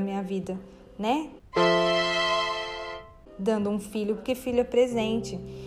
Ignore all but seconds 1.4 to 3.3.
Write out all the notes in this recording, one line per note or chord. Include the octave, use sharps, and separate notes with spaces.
F3 A4 E5 C6